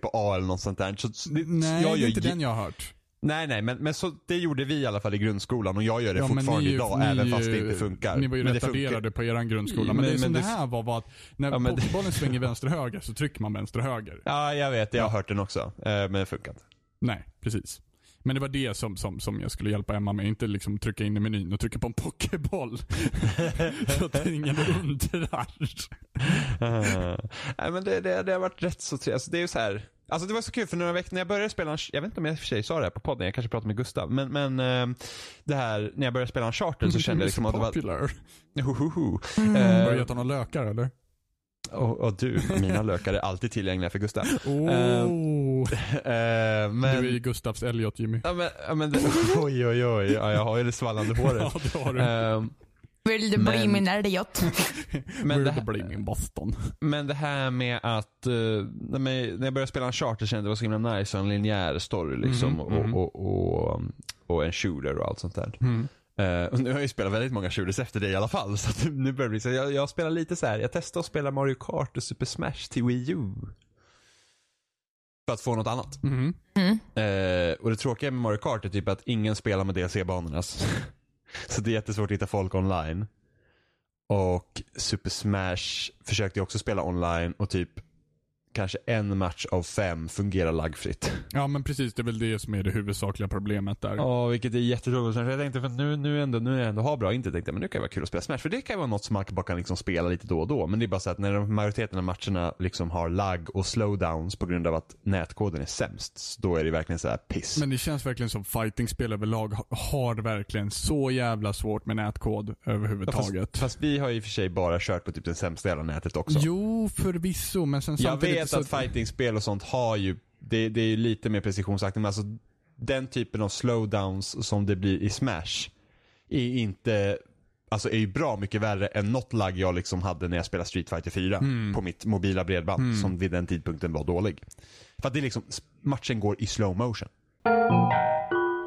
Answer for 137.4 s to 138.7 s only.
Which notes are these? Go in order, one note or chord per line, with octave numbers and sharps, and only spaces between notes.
A3 A#4 F5 F#5 F6
A#2 F3 F#5 G5 B5
D#5 F#5 G5 A#5
F4 B5 F#6